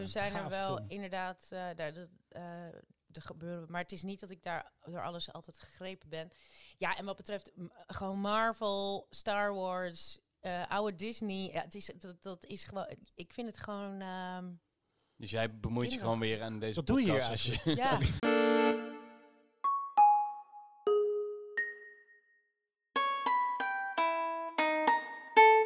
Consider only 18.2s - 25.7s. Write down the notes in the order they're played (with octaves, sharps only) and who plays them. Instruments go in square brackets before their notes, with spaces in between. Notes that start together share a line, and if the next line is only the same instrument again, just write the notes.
[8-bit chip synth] A#3 D4 A4
[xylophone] C#6
G#5
G#4
A#6
[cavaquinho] C#5
B5
G5
E4
D#4
A#5
A4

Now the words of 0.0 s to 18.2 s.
zo zijn er wel film. inderdaad, eh, daar, dat, eh, de gebeuren. Maar het is niet dat ik daar door alles altijd gegrepen ben. Ja, en wat betreft gewoon Marvel, Star Wars, oude Disney. Ja, het is, dat, dat is gewoon. Ik vind het gewoon. Dus jij bemoeit je gewoon weer aan deze Wat doe je als je, ja.